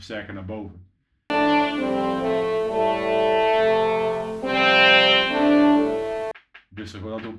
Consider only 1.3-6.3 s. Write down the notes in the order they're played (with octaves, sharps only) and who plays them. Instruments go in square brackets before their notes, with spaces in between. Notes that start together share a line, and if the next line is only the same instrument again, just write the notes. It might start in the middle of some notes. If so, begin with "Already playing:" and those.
Already playing: [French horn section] A2 F3 A3 D4
A2 F3 G3 C4
A3
A2 G3 A3
C3 F3
C3 F3 G3 C4
A2 G3 A3 D4
A3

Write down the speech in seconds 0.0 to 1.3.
sterker naar boven.